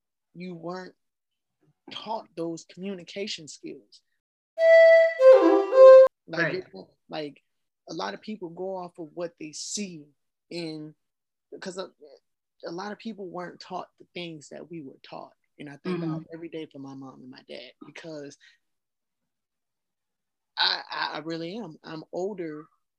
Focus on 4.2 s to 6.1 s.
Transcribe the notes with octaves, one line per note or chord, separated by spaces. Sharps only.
E5
C5
G4
E4
G4
C5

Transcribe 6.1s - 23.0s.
like right. like a lot of people go off of what they see in because a, a, lot of people weren't taught the things that we were taught. And i think mm-hmm. about every day for my mom and my dad because I, I really am. I'm older